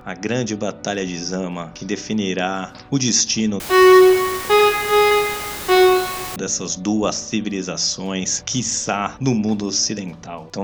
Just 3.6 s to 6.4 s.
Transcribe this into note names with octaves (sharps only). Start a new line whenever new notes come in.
F#4
G#4
G#4
F#4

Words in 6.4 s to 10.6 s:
dessas duas civilizações, quiçá no mundo ocidental. Então,